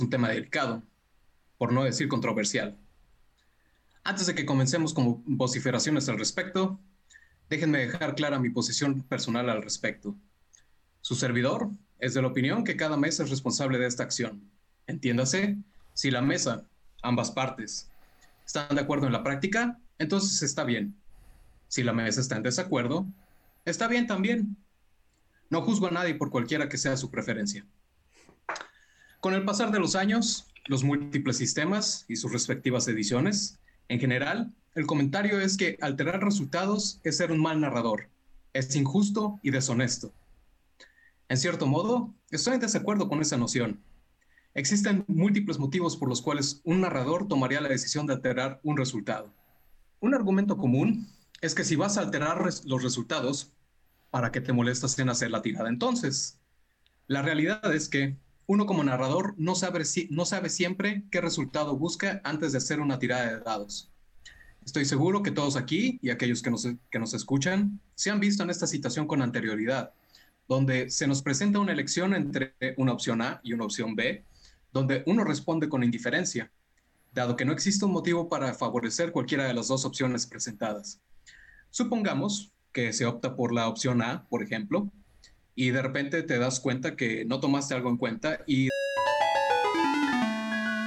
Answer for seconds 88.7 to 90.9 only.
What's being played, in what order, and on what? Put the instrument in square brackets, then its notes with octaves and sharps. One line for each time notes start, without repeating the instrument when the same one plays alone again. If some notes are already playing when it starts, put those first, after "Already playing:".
Already playing: [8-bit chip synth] C#5
[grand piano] B5
[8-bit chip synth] D5 [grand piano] A5
[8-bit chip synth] E5 [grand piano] G#5
[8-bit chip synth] C#5 [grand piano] A5
[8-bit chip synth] B4 [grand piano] G#5
[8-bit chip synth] G#4 [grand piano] B5
[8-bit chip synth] E4 [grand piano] A5
[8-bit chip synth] C#4
D4
[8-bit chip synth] C#4 [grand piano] A6
[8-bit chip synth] B3
A3
[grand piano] G#6
F#6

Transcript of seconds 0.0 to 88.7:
un tema delicado, por no decir controversial. Antes de que comencemos con vociferaciones al respecto, déjenme dejar clara mi posición personal al respecto. Su servidor es de la opinión que cada mesa es responsable de esta acción. Entiéndase, si la mesa, ambas partes, están de acuerdo en la práctica, entonces está bien. Si la mesa está en desacuerdo, está bien también. No juzgo a nadie por cualquiera que sea su preferencia. Con el pasar de los años, los múltiples sistemas y sus respectivas ediciones, en general, el comentario es que alterar resultados es ser un mal narrador, es injusto y deshonesto. En cierto modo, estoy en desacuerdo con esa noción. Existen múltiples motivos por los cuales un narrador tomaría la decisión de alterar un resultado. Un argumento común es que si vas a alterar los resultados, ¿para qué te molestas en hacer la tirada entonces? La realidad es que uno como narrador no sabe, si no sabe siempre qué resultado busca antes de hacer una tirada de dados. Estoy seguro que todos aquí y aquellos que nos, que nos escuchan se han visto en esta situación con anterioridad, donde se nos presenta una elección entre una opción A y una opción B, donde uno responde con indiferencia, dado que no existe un motivo para favorecer cualquiera de las dos opciones presentadas. Supongamos que se opta por la opción A, por ejemplo, y de repente te das cuenta que no tomaste algo en cuenta y